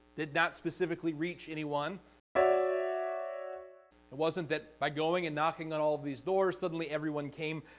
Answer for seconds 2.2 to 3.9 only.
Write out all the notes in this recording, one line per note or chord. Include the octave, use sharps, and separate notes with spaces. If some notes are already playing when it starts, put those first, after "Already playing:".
F#4 C#5 D5 E5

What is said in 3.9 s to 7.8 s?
it wasn't that by going and knocking on all of these doors, suddenly everyone came